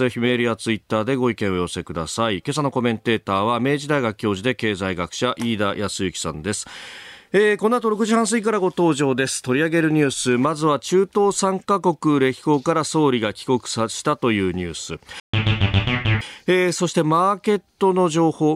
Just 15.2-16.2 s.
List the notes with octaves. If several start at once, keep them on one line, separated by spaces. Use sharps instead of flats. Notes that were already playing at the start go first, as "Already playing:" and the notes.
A2
A2
G2
G2
B2
A2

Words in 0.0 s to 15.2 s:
ぜひメールやツイッターでご意見を寄せください。今朝のコメンテーターは明治大学教授で経済学者、飯田康之さんです。えー、この後6時半過ぎからご登場です。取り上げるニュース。まずは中東3カ国歴訪から総理が帰国させたというニュース。